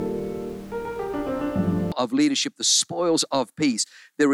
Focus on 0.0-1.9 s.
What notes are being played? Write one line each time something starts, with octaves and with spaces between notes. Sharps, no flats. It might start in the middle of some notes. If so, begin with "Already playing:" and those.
Already playing: D#3 G3 A#3 F4 A4
A#4
A#4
G4
D4
C4
D4
G2 F3 A3 D4